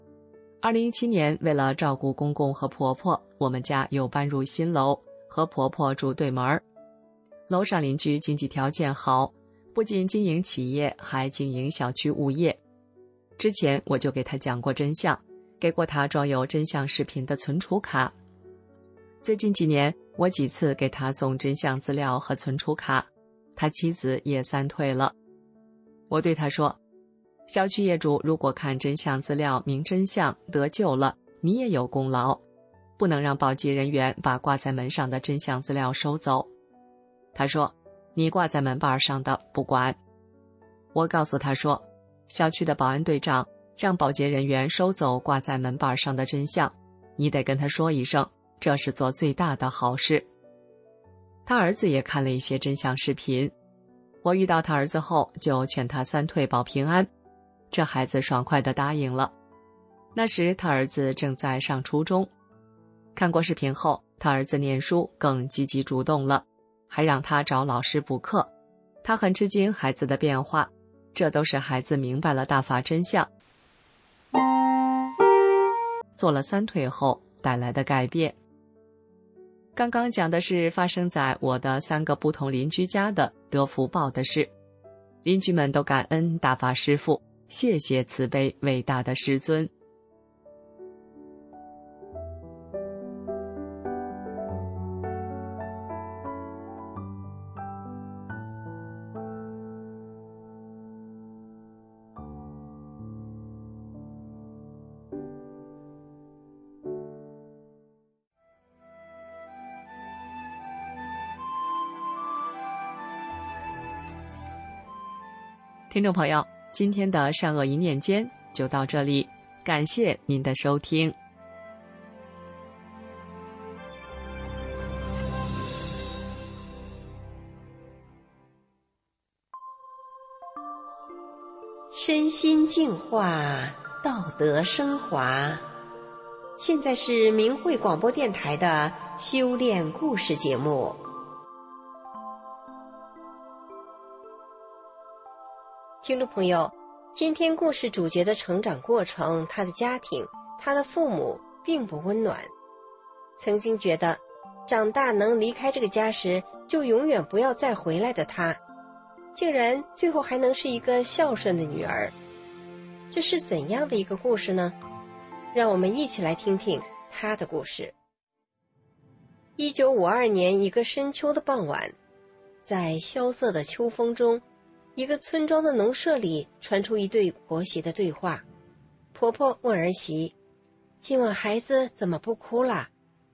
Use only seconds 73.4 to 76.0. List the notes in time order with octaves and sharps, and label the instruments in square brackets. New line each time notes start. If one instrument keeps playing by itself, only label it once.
[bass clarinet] C4 [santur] A#5 C6
[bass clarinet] G4 [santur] A#4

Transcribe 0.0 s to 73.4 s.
二零一七年，为了照顾公公和婆婆，我们家又搬入新楼，和婆婆住对门儿。楼上邻居经济条件好，不仅经营企业，还经营小区物业。之前我就给他讲过真相，给过他装有真相视频的存储卡。最近几年，我几次给他送真相资料和存储卡，他妻子也三退了。我对他说。小区业主如果看真相资料明真相得救了，你也有功劳，不能让保洁人员把挂在门上的真相资料收走。他说：“你挂在门板上的不管。”我告诉他说：“小区的保安队长让保洁人员收走挂在门板上的真相，你得跟他说一声，这是做最大的好事。”他儿子也看了一些真相视频，我遇到他儿子后就劝他三退保平安。这孩子爽快的答应了。那时他儿子正在上初中，看过视频后，他儿子念书更积极主动了，还让他找老师补课。他很吃惊孩子的变化，这都是孩子明白了大法真相，